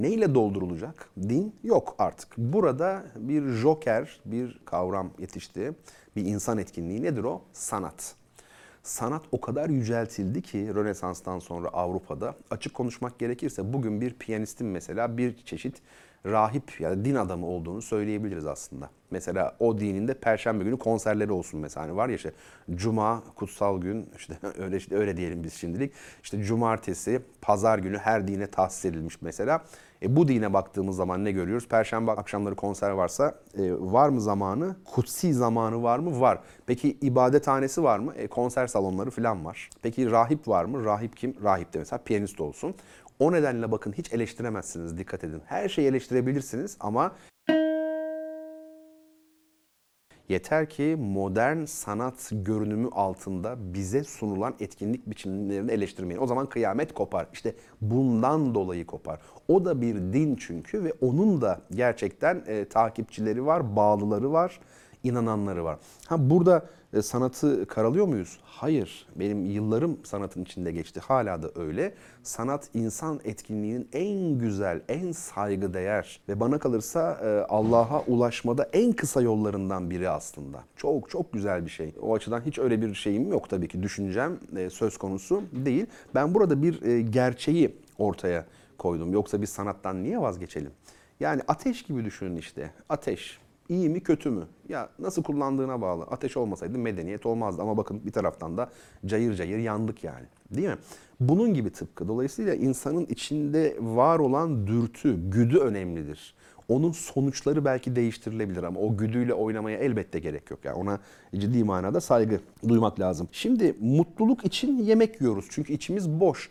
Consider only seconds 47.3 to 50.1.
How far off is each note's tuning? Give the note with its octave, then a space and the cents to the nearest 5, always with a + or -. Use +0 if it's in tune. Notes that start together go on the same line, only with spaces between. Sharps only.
D#4 +25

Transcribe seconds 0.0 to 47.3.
Neyle doldurulacak? Din yok artık. Burada bir joker, bir kavram yetişti. Bir insan etkinliği nedir o? Sanat. Sanat o kadar yüceltildi ki Rönesans'tan sonra Avrupa'da. Açık konuşmak gerekirse bugün bir piyanistin mesela bir çeşit rahip yani din adamı olduğunu söyleyebiliriz aslında. Mesela o dininde perşembe günü konserleri olsun mesela hani var ya işte cuma kutsal gün işte öyle işte öyle diyelim biz şimdilik. İşte cumartesi, pazar günü her dine tahsis edilmiş mesela. E bu dine baktığımız zaman ne görüyoruz? Perşembe akşamları konser varsa e, var mı zamanı? Kutsi zamanı var mı? Var. Peki ibadethanesi var mı? E, konser salonları falan var. Peki rahip var mı? Rahip kim? Rahip de mesela piyanist olsun. O nedenle bakın hiç eleştiremezsiniz dikkat edin. Her şeyi eleştirebilirsiniz ama